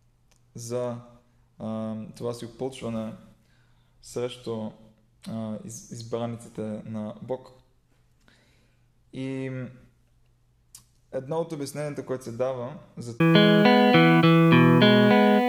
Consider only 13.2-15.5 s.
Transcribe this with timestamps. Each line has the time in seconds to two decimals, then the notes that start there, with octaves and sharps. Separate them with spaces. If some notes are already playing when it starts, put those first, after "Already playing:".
Already playing: E3
13.35 G#3
13.65 B3
13.94 E3
14.23 E3
14.52 B2
14.82 G#3
15.11 B3